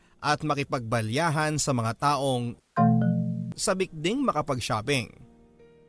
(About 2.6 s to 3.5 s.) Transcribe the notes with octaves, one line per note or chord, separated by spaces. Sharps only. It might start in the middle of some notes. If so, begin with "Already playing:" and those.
B2 E3 A3 F5 C6 G6
F3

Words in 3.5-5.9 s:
sabik ding makapag-shopping.